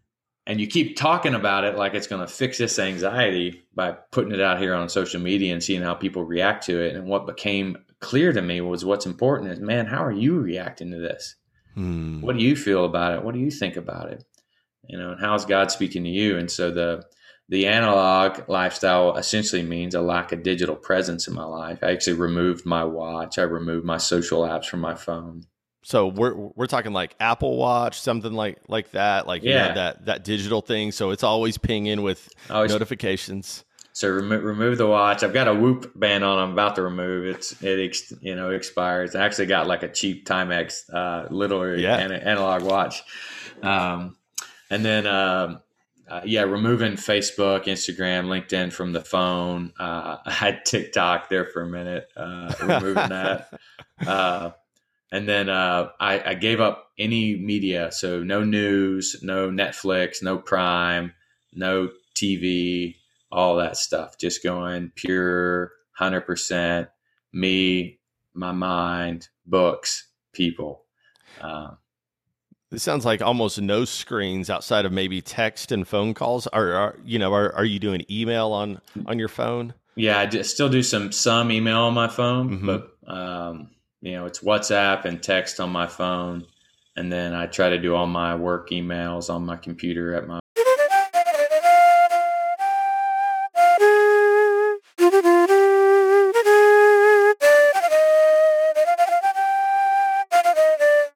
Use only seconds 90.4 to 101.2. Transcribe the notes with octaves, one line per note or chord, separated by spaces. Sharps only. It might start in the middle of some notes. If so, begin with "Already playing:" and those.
A#4
C5
D5
G5
F5
F5
D#5
D5
D#5
F5
F5
G5
F5
G#4
F4
G4
F4
G4
A#4
G#4
D5
G5
F5
D#5
D#5
F5
F5
G5
F5
G5
G5
F5
F5
D#5
D5